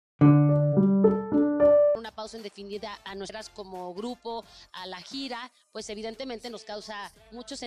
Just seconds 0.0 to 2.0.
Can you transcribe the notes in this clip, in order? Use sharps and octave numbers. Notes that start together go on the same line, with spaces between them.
D3 D4
D5
G3
A4
D4
D5